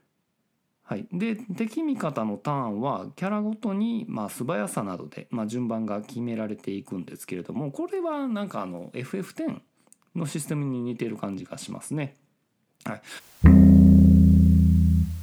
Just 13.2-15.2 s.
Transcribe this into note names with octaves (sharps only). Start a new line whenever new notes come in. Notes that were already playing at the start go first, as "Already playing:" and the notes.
E2 G2 G3 C4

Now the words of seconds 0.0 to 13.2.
はい、で敵味方のターンはキャラごとに、まあ、素早さなどで、まあ、順番が決められていくんですけれどもこれはなんかあの FF10 のシステムに似てる感じがしますね。はい、